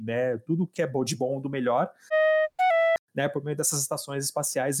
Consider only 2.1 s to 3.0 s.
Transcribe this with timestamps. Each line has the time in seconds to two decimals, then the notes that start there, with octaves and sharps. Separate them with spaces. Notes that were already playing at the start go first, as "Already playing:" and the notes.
Already playing: D#5
2.59 F#5
2.70 E5